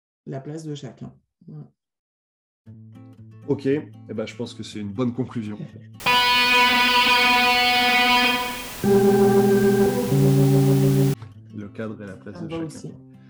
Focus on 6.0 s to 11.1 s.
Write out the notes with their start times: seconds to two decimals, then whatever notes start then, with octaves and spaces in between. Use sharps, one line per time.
6.06 B3 B4
8.84 B2 G3 G#3 G4
9.86 B3
10.11 C#3 G3